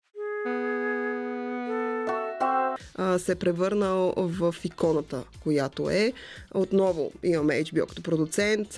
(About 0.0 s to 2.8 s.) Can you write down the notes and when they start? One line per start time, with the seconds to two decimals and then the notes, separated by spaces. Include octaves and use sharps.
0.16 G#4
0.45 B3
1.67 A4
2.07 F#4 E5
2.40 C4 F#4 C5 E5